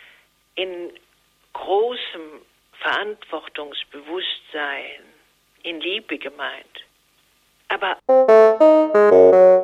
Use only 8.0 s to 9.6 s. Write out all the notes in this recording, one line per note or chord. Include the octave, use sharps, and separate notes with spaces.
C4
A3
D#4
G#3
F#2
F#3